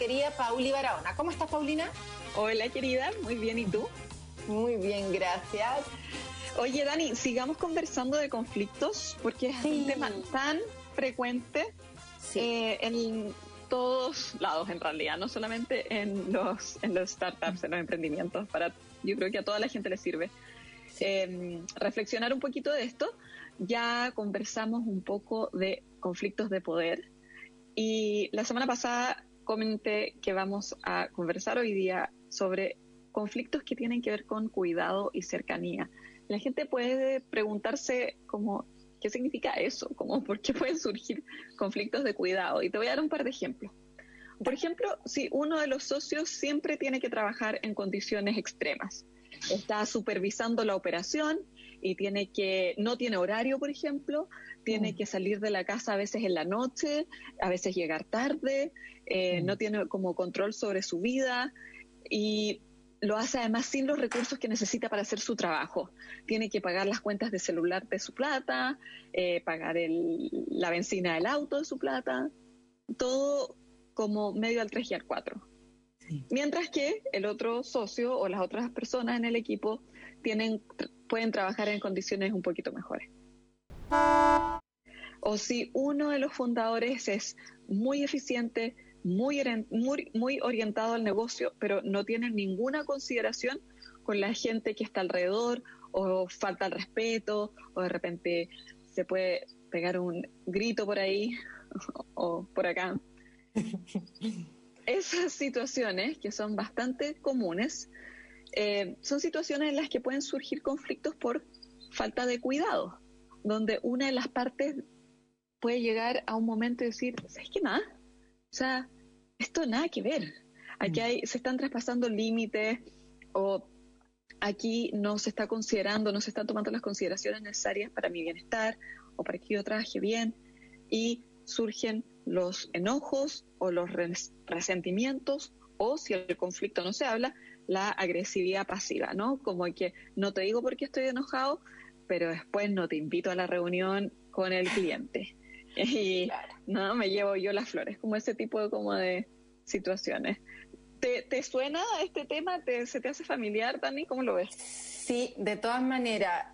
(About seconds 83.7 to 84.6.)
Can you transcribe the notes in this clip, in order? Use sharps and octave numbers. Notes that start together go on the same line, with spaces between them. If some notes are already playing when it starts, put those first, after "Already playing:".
D4 E4